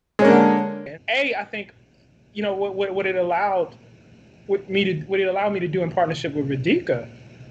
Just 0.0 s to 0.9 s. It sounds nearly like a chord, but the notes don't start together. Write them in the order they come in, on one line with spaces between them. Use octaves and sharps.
G#3 C#4 A#3 D4 D3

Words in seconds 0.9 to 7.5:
And A, I think, you know, what, what, what it allowed what me to what it allowed me to do in partnership with Radhika